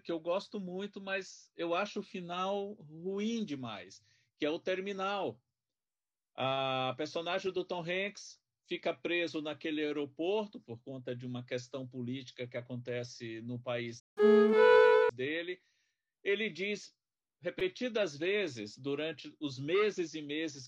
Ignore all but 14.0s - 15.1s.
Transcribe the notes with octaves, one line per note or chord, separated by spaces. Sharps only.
A3 G#4
A4 B4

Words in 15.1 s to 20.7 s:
dele. Ele diz repetidas vezes durante os meses e meses